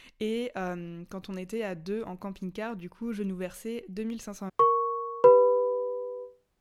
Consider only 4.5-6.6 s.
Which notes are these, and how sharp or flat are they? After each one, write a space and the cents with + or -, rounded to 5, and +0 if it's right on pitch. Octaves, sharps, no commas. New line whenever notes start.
A#4 +0 C#6 +0
G4 +0 B4 +0 B5 +10